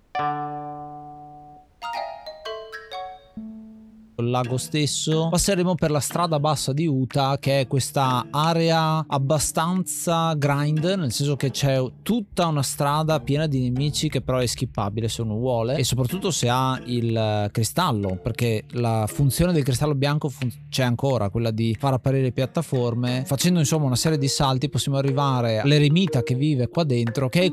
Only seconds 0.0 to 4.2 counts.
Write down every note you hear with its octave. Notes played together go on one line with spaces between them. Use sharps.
D3 D5 F#5
F5 A#5 D#6 F6
D5 E5 F5 G5 G#5 A#6
D#5
A4 E5 C6 C#6 G6
E6 G6 G#6 A#6
C#5 F#5 C#6
A3